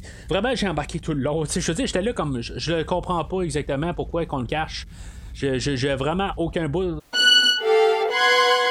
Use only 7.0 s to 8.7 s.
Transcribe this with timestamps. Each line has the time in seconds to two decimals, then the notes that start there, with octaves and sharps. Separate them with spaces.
7.15 F#6
7.61 G4 A4 F5
8.11 B4 F#5 C6 F#6 G#6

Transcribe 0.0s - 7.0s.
vraiment j'ai embarqué tout le long, je veux j'étais là comme, je, ne comprends pas exactement pourquoi qu'on le cache. J'ai vraiment aucun,